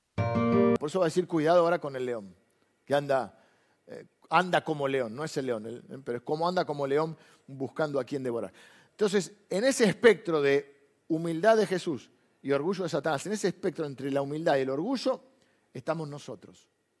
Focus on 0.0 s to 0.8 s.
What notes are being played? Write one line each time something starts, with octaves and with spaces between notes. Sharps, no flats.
A#2 A#4
A#3
G3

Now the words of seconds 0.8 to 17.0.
Por eso va a decir cuidado ahora con el león, que anda, anda como león, no es el león, pero es como anda como león buscando a quien devorar. Entonces, en ese espectro de humildad de Jesús y orgullo de Satanás, en ese espectro entre la humildad y el orgullo, estamos nosotros.